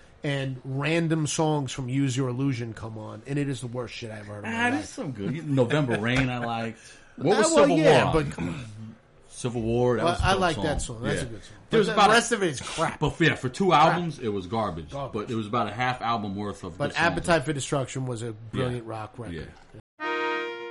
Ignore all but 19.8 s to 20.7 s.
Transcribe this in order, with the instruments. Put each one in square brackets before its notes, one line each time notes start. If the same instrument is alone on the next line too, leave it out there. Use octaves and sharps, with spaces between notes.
[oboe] D#4 [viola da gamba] F4 A#4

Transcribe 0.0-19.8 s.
and random songs from Use Your Illusion come on, and it is the worst shit I ever heard in ah, my there's some good. November Rain, I liked. What Ah, was well, Civil yeah, War? but come on. Civil War. That Well, was a I like song. that song. That's Yeah. a good song. There was But about the a- rest of it is crap. But yeah, for two albums, it was garbage. Garbage. But it was about a half album worth of. But good songs. Appetite for Destruction was a brilliant Yeah. rock record. Yeah.